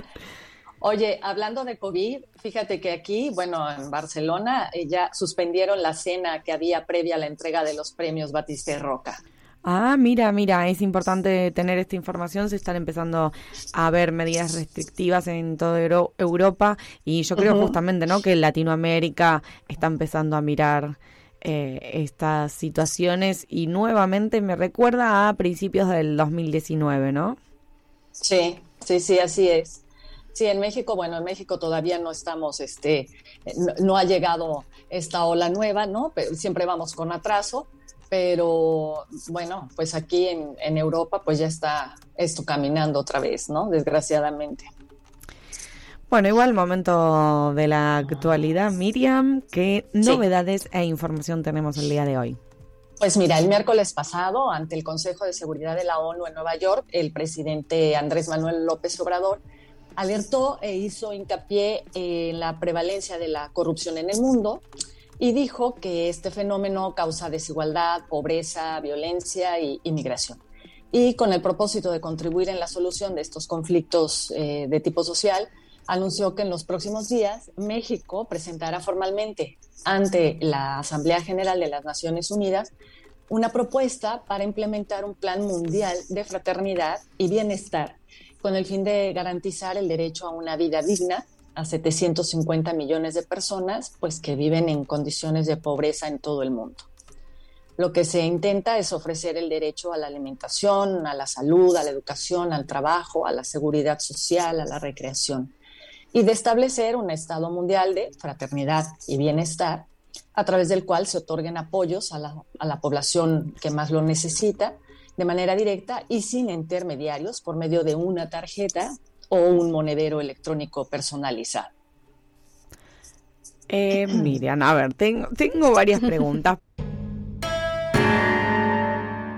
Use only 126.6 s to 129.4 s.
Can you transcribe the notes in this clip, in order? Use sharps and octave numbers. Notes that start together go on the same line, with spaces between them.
D1 G1 G#3
E4
A1 D2 G#2 G3 G#3 C4 D4 A#5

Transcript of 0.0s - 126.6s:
Oye, hablando de COVID, fíjate que aquí, bueno, en Barcelona, eh, ya suspendieron la cena que había previa a la entrega de los premios Batiste Roca. Ah, mira, mira, es importante tener esta información. Se están empezando a ver medidas restrictivas en toda Euro- Europa y yo creo justamente, ¿no? Que Latinoamérica está empezando a mirar eh, estas situaciones y nuevamente me recuerda a principios del 2019, ¿no? Sí, sí, sí, así es. Sí, en México, bueno, en México todavía no estamos, este, no, no ha llegado esta ola nueva, ¿no? Pero siempre vamos con atraso, pero bueno, pues aquí en, en Europa pues ya está esto caminando otra vez, ¿no? Desgraciadamente. Bueno, igual momento de la actualidad, Miriam, ¿qué novedades e información tenemos el día de hoy? Pues mira, el miércoles pasado, ante el Consejo de Seguridad de la ONU en Nueva York, el presidente Andrés Manuel López Obrador alertó e hizo hincapié en la prevalencia de la corrupción en el mundo y dijo que este fenómeno causa desigualdad, pobreza, violencia y inmigración. Y con el propósito de contribuir en la solución de estos conflictos eh, de tipo social, anunció que en los próximos días México presentará formalmente ante la Asamblea General de las Naciones Unidas una propuesta para implementar un plan mundial de fraternidad y bienestar con el fin de garantizar el derecho a una vida digna a 750 millones de personas pues que viven en condiciones de pobreza en todo el mundo. Lo que se intenta es ofrecer el derecho a la alimentación, a la salud, a la educación, al trabajo, a la seguridad social, a la recreación y de establecer un Estado mundial de fraternidad y bienestar, a través del cual se otorguen apoyos a la, a la población que más lo necesita de manera directa y sin intermediarios por medio de una tarjeta o un monedero electrónico personalizado. Eh, Miriam, a ver, tengo, tengo varias preguntas.